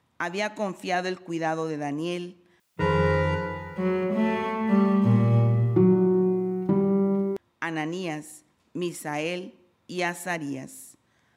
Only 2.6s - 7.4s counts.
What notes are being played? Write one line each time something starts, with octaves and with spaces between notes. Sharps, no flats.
F2 D#3 F3 G#4 A#4 B4 A#5
F#3
A3
G3
A#2
F#3
G3